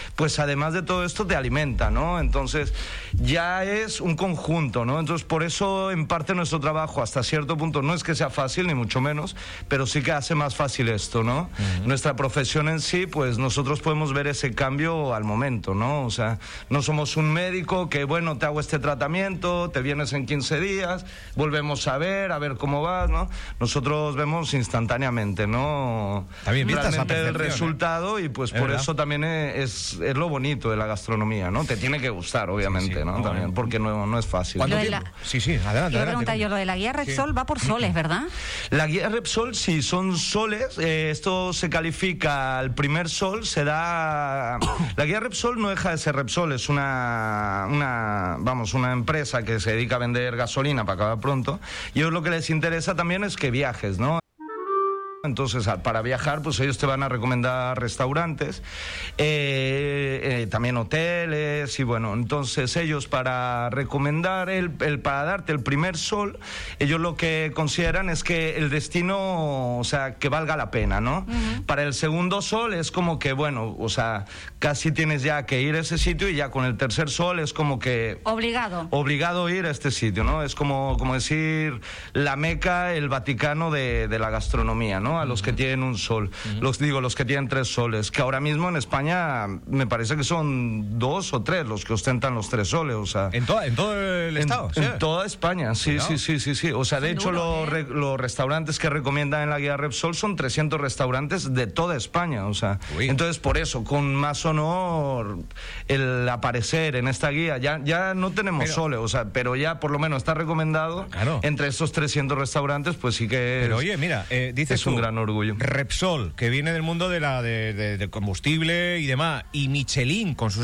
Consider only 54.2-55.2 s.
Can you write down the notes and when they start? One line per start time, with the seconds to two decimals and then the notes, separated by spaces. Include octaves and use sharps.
54.40 D#4
54.49 A4
54.57 F#4
54.66 G4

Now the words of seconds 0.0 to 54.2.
pues además de todo esto te alimenta, ¿no? Entonces ya es un conjunto, ¿no? Entonces por eso en parte nuestro trabajo hasta cierto punto no es que sea fácil, ni mucho menos, pero sí que hace más fácil esto, ¿no? Nuestra profesión en sí, pues nosotros podemos ver ese cambio al momento, ¿no? O sea, no somos un médico que, bueno, te hago este tratamiento, te vienes en 15 días, volvemos a ver, a ver cómo vas, ¿no? Nosotros vemos instantáneamente, ¿no? También Realmente el ¿eh? resultado y pues por eso también es, es, lo bonito de la gastronomía, ¿no? Te tiene que gustar, obviamente, ¿no? También, porque no, no es fácil. Sí, sí, adelante. yo, lo de la guía Repsol va por soles, ¿verdad? La guía Repsol, sí, son soles. Eh, esto se califica al primer sol, se da... La guía Repsol no deja de ser Repsol, es una, una, vamos, una empresa que se dedica a vender gasolina para acabar pronto. Y ellos lo que les interesa también es que viajes, ¿no?